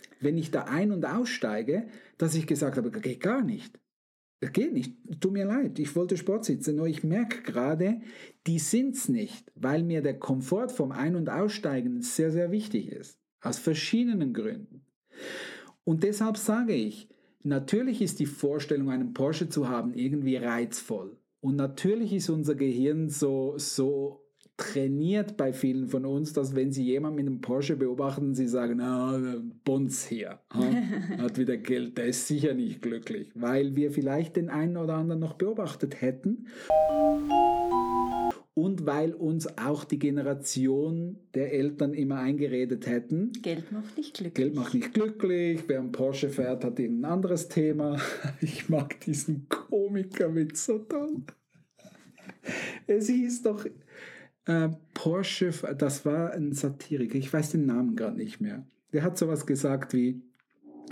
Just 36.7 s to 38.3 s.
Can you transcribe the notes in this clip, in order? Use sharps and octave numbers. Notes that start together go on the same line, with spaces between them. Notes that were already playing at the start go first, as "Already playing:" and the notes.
Already playing: D#5 G5
D4
F4 F5 G#5
B3 G5 B5
G5
F4 F5 G#5